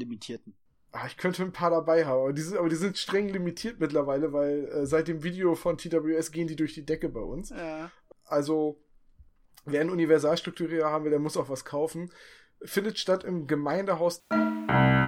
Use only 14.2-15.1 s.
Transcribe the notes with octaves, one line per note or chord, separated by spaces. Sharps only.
A3 D#4 E5
C2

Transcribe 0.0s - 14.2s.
limitierten. Ah, ich könnte ein paar dabei haben, aber die sind, aber die sind streng limitiert mittlerweile, weil äh, seit dem Video von TWS gehen die durch die Decke bei uns. Ja. Also, wer einen Universalstrukturierer haben will, der muss auch was kaufen. Findet statt im Gemeindehaus